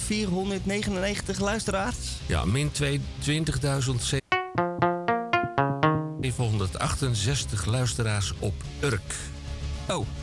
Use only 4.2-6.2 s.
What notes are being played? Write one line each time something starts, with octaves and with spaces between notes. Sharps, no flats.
F#4
F3
F3
A#3
F4
C#3
D#3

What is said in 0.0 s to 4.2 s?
luisteraars. Ja, min 20.768